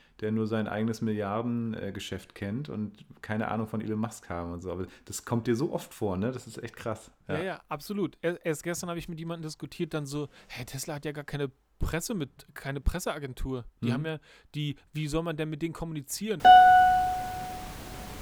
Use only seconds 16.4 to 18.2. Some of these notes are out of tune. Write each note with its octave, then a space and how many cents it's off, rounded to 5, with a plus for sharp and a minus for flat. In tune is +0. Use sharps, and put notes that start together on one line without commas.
F#5 -5